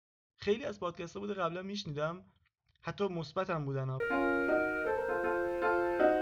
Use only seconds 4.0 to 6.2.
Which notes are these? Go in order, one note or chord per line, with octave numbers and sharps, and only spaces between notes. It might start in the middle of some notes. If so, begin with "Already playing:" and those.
Already playing: A#4
C#4 F4
D#4 F#4
A4 C5
A#4
F4 A4
F4 A4
F4 A4
D#4 F#4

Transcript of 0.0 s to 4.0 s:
خیلی از پادکست ها بوده قبلا میشنیدم حتی مثبت هم بودن ها.